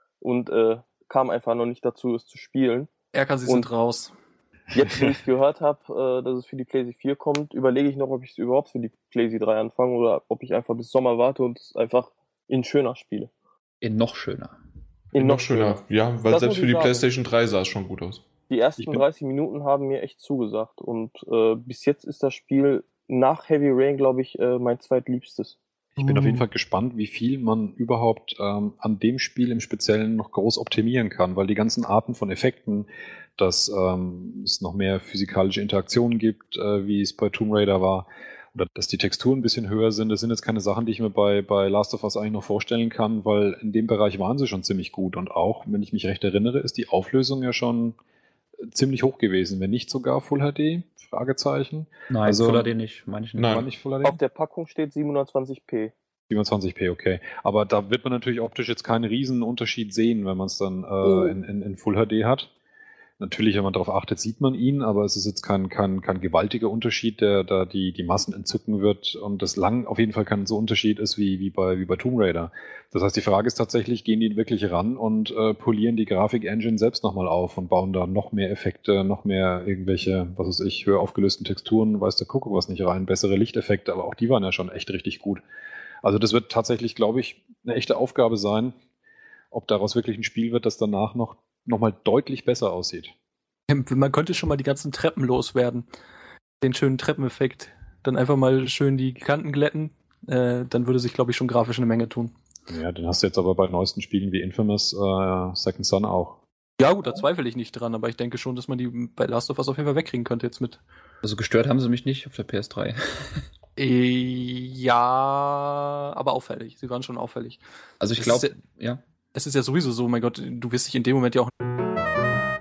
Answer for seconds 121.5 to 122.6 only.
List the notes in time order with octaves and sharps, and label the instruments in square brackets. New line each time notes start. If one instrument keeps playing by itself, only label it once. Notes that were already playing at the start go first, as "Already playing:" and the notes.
[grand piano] B2
F#3 A3
[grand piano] E2 [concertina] E5
[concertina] D#5
[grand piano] B2 G#3 [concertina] D5
[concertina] D#5
[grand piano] C2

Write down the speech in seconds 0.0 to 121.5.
und äh, kam einfach noch nicht dazu, es zu spielen. Erkan, sie Und- sind raus. Jetzt, wo ich gehört habe, äh, dass es für die PlayStation 4 kommt, überlege ich noch, ob ich es überhaupt für die PlayStation 3 anfange oder ob ich einfach bis Sommer warte und es einfach in schöner spiele. In noch schöner. In Noch schöner. Ja, weil Das selbst für die sagen. PlayStation 3 sah es schon gut aus. Die ersten Ich bin- 30 Minuten haben mir echt zugesagt und äh, bis jetzt ist das Spiel nach Heavy Rain, glaube ich, äh, mein zweitliebstes. Ich bin auf jeden Fall gespannt, wie viel man überhaupt ähm, an dem Spiel im Speziellen noch groß optimieren kann, weil die ganzen Arten von Effekten, dass ähm, es noch mehr physikalische Interaktionen gibt, äh, wie es bei Tomb Raider war, oder dass die Texturen ein bisschen höher sind, das sind jetzt keine Sachen, die ich mir bei, bei Last of Us eigentlich noch vorstellen kann, weil in dem Bereich waren sie schon ziemlich gut. Und auch, wenn ich mich recht erinnere, ist die Auflösung ja schon ziemlich hoch gewesen, wenn nicht sogar Full HD? Fragezeichen. Nein, Also- Full HD nicht, meine ich nicht. Nein. War nicht Full HD? Auf der Packung steht 720p. 27p, okay. Aber da wird man natürlich optisch jetzt keinen riesen Unterschied sehen, wenn man es dann äh, Oh. in, in, in Full HD hat. Natürlich, wenn man darauf achtet, sieht man ihn, aber es ist jetzt kein, kein, kein gewaltiger Unterschied, der da die, die Massen entzücken wird und das lang auf jeden Fall kein so Unterschied ist wie, wie, bei, wie bei Tomb Raider. Das heißt, die Frage ist tatsächlich, gehen die wirklich ran und äh, polieren die Grafik-Engine selbst nochmal auf und bauen da noch mehr Effekte, noch mehr irgendwelche, was weiß ich, höher aufgelösten Texturen, weiß der Kuckuck was nicht rein, bessere Lichteffekte, aber auch die waren ja schon echt richtig gut. Also das wird tatsächlich, glaube ich, eine echte Aufgabe sein, ob daraus wirklich ein Spiel wird, das danach noch, noch mal deutlich besser aussieht. Man könnte schon mal die ganzen Treppen loswerden. Den schönen Treppeneffekt. Dann einfach mal schön die Kanten glätten. Äh, dann würde sich, glaube ich, schon grafisch eine Menge tun. Ja, den hast du jetzt aber bei neuesten Spielen wie Infamous äh, Second Son auch. Ja, gut, da zweifle ich nicht dran, aber ich denke schon, dass man die bei Last of Us auf jeden Fall wegkriegen könnte jetzt mit. Also gestört haben sie mich nicht auf der PS3. Äh, ja, aber auffällig. Sie waren schon auffällig. Also ich glaube, ja. Es ist ja sowieso so, mein Gott, du wirst dich in dem Moment ja auch